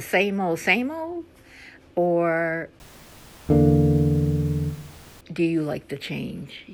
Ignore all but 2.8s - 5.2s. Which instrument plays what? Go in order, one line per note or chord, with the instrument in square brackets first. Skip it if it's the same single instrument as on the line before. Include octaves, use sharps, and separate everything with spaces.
[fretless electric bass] E2 D3 A#3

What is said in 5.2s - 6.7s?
do you like the change?